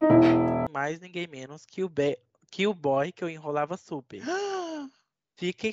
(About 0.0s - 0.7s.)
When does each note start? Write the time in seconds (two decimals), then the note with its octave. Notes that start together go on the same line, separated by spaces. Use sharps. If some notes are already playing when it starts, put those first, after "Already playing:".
0.01 D#4
0.10 E1 E4